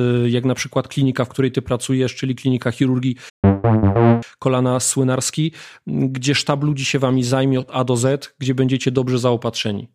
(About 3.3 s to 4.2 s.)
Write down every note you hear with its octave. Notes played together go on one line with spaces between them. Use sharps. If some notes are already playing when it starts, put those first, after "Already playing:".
G2
A#2
A2
G2
A#2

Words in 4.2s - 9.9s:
kolana Słynarski, gdzie sztab ludzi się wami zajmie od A do Z, gdzie będziecie dobrze zaopatrzeni.